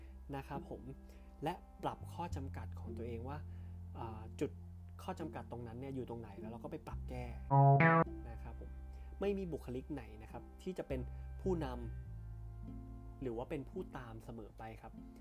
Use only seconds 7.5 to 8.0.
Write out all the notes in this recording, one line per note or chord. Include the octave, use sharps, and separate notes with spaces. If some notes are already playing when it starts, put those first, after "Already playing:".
Already playing: C#3
E3